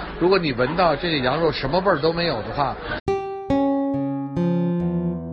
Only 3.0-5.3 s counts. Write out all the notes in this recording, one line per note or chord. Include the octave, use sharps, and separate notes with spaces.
G4
C#4
C#3
F3
E2